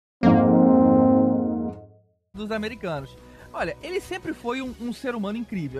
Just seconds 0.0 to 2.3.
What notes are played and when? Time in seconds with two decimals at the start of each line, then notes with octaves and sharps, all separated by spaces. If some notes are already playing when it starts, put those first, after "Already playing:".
0.23 F2 G#2 A#3 C4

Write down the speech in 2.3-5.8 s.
dos americanos. Olha, ele sempre foi um, um, ser humano incrível.